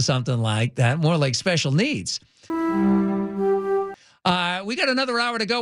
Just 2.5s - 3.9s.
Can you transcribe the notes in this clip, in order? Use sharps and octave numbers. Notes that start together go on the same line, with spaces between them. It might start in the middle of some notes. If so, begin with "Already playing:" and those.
Already playing: E4
G3
G4
G4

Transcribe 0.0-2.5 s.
something like that, more like special needs.